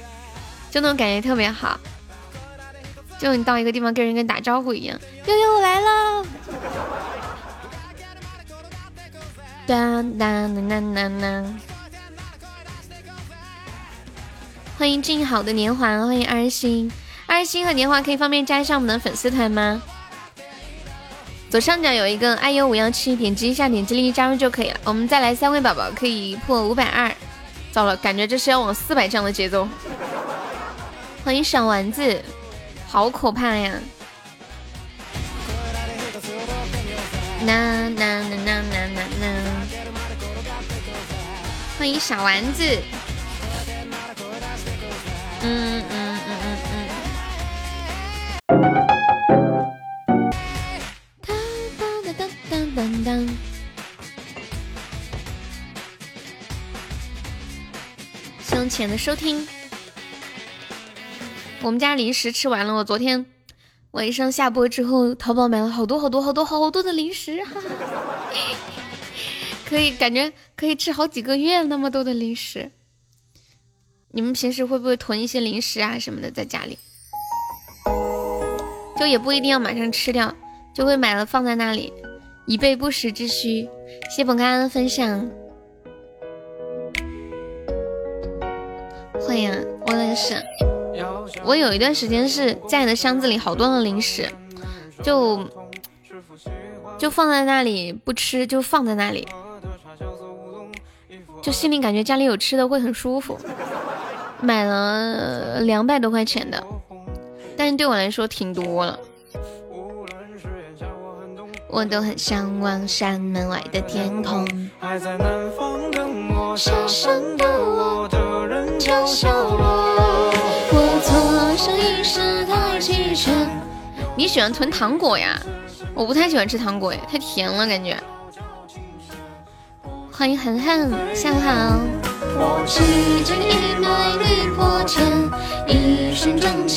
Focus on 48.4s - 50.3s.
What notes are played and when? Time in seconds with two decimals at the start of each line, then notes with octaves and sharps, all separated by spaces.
48.49 C#3 E3 G3 C4 D#4 F5
48.63 F#5
48.75 G5
48.89 G#5
49.09 G#5
49.29 C3 E3 G#3 C#4 G5
50.08 A#2 F#3 A#3 D4 F#5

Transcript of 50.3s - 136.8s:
当当当当。谢谢浅的收听。我们家零食吃完了，我昨天晚上下播之后，淘宝买了好多好多好多好多的零食，哈哈。可以感觉可以吃好几个月，那么多的零食。你们平时会不会囤一些零食啊什么的在家里？就也不一定要马上吃掉，就会买了放在那里，以备不时之需。谢本刚刚分享。会呀，我也是。我有一段时间是家里的箱子里好多的零食，就就放在那里不吃，就放在那里。就心里感觉家里有吃的会很舒服，买了两百多块钱的，但是对我来说挺多了。我都很向往山门外的天空。深深的我的人角笑落，我错失一世太崎岖。你喜欢囤糖果呀？我不太喜欢吃糖果，哎，太甜了感觉。欢迎恒恒，下午好。